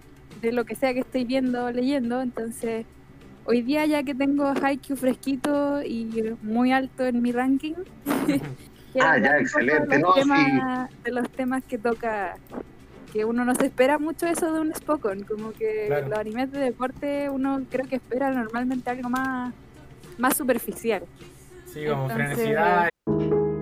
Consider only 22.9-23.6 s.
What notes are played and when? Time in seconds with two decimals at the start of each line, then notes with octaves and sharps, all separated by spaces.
23.07 D#2 D#3 G#3 E4
23.31 G#4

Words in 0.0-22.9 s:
de lo que sea que estoy viendo o leyendo. Entonces, hoy día ya que tengo Haikyuu fresquito y muy alto en mi ranking, Ah, ya, excelente, De no, los, sí. temas, de los temas que toca, que uno no se espera mucho eso de un Spokon, como que Claro. los animes de deporte uno creo que espera normalmente algo más, más superficial. Sí, como Entonces- freneticidad,